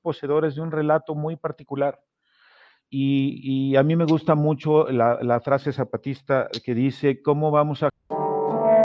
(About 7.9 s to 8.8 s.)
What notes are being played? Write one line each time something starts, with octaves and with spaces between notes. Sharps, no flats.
D3 D#3 F#3 G3
D3 E3 A3 A#3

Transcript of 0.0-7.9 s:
poseedores de un relato muy particular. Y, a mí me gusta mucho la, la frase zapatista que dice, ¿cómo vamos a